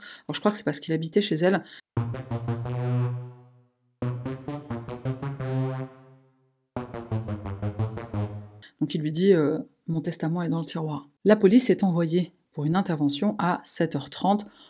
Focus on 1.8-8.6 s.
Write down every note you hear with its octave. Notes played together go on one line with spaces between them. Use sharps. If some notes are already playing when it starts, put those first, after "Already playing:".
A#2
C3
A#2
A#2
B2
B2
C3
D3
A#2
B2
C3
C#3
C3
B2
A#2
A2
G#2
G2
G#2
A2
A#2
G#2